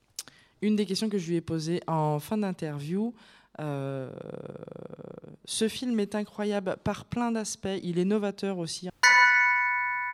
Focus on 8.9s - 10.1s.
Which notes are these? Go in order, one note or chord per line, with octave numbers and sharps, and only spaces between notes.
B5 F#6 A6 B6 C#7